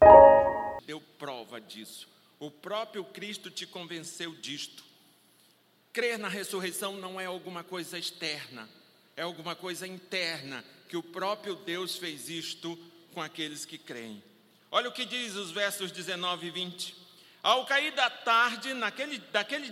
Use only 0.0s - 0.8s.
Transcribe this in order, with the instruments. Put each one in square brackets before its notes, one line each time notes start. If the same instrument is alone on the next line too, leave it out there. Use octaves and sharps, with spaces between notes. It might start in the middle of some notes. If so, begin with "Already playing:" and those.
[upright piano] D#5
G#5
A#5
C#5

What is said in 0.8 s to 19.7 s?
deu prova disso. O próprio Cristo te convenceu disto. Crer na ressurreição não é alguma coisa externa, é alguma coisa interna, que o próprio Deus fez isto com aqueles que creem. Olha o que diz os versos 19 e 20. Ao cair da tarde, naquele, daquele